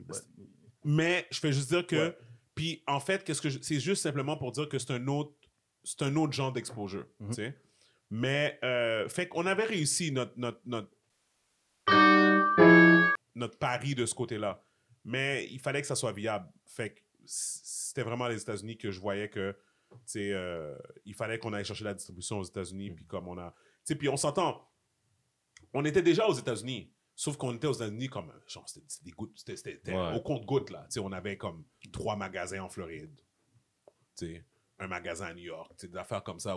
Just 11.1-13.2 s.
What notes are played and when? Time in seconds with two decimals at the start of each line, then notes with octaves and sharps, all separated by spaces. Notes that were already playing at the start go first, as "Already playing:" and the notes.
11.88 G3 D#4 F#4 D6 G6
12.58 F3 E4 G#4 C#5 D#5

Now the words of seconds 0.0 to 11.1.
Ouais. Mais je fais juste dire que. Ouais. Puis en fait, qu'est-ce que c'est juste simplement pour dire que c'est un autre, c'est un autre genre d'exposure. Mhm. tu sais. Mais euh, fait qu'on avait réussi notre, notre, notre,